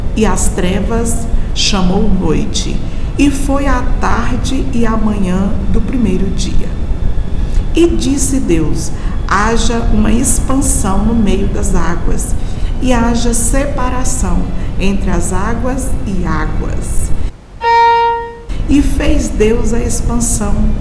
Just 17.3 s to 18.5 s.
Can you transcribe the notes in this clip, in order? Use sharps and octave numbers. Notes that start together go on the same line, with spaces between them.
A#4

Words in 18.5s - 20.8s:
E fez Deus a expansão,